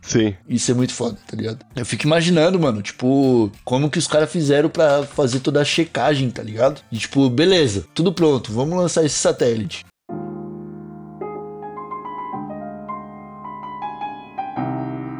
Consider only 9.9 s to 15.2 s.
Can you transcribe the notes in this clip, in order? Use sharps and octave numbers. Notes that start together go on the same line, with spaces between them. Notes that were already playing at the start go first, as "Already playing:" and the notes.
D#2 D#3 G#3 F4
G#4
G#4
G#5
C6
C6
B5
B5
D2 D3 G#3 G5
D#5
F5
C6
B5
B5
G#5
G#5
G5
C2 C3 D#3 G5